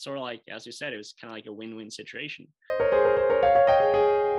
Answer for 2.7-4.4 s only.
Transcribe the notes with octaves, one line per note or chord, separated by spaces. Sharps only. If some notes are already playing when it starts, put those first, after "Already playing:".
Already playing: C5 D#5
A#4 C#5
G#4 C5
A#4
G#4 C5
A#4 C#5
C#5 F5
C#5 F5
D#5 G5
G#4
G#4